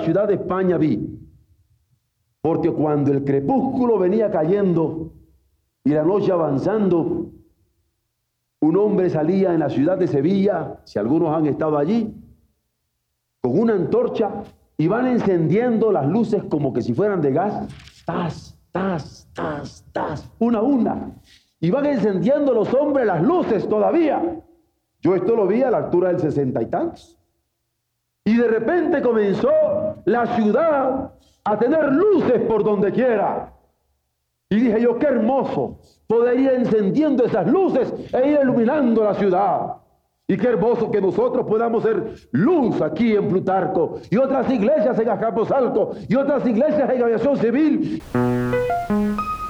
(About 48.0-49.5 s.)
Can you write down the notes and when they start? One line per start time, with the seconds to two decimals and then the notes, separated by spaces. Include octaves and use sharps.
48.14 B2
48.53 B4
48.70 F5
48.90 G#3
49.18 D#6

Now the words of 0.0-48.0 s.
ciudad de España vi. Porque cuando el crepúsculo venía cayendo y la noche avanzando, un hombre salía en la ciudad de Sevilla, si algunos han estado allí, con una antorcha y van encendiendo las luces como que si fueran de gas, tas, tas, tas, tas, una a una. Y van encendiendo los hombres las luces todavía. Yo esto lo vi a la altura del sesenta y tantos. Y de repente comenzó la ciudad a tener luces por donde quiera. Y dije yo, qué hermoso poder ir encendiendo esas luces e ir iluminando la ciudad. Y qué hermoso que nosotros podamos ser luz aquí en Plutarco. Y otras iglesias en Alto. Y otras iglesias en aviación civil.